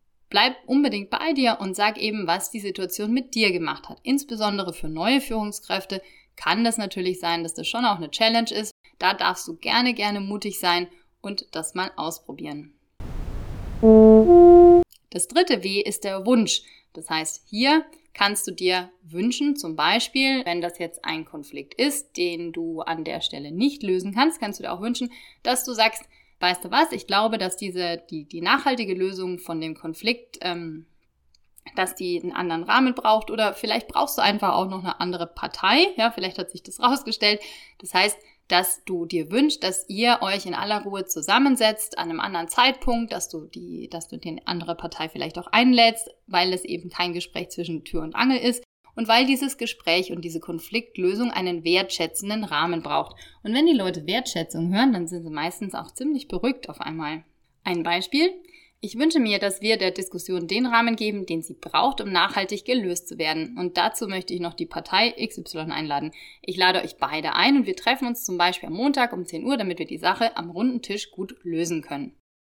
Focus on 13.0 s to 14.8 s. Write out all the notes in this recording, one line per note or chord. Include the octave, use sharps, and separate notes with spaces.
A3
F4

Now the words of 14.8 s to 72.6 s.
Das dritte W ist der Wunsch. Das heißt, hier kannst du dir wünschen, zum Beispiel, wenn das jetzt ein Konflikt ist, den du an der Stelle nicht lösen kannst, kannst du dir auch wünschen, dass du sagst, weißt du was, ich glaube, dass diese, die, die nachhaltige Lösung von dem Konflikt, ähm, dass die einen anderen Rahmen braucht oder vielleicht brauchst du einfach auch noch eine andere Partei, ja, vielleicht hat sich das rausgestellt. Das heißt, dass du dir wünschst, dass ihr euch in aller Ruhe zusammensetzt an einem anderen Zeitpunkt, dass du die, dass du die andere Partei vielleicht auch einlädst, weil es eben kein Gespräch zwischen Tür und Angel ist und weil dieses Gespräch und diese Konfliktlösung einen wertschätzenden Rahmen braucht. Und wenn die Leute Wertschätzung hören, dann sind sie meistens auch ziemlich beruhigt auf einmal. Ein Beispiel. Ich wünsche mir, dass wir der Diskussion den Rahmen geben, den sie braucht, um nachhaltig gelöst zu werden. Und dazu möchte ich noch die Partei XY einladen. Ich lade euch beide ein und wir treffen uns zum Beispiel am Montag um 10 Uhr, damit wir die Sache am runden Tisch gut lösen können.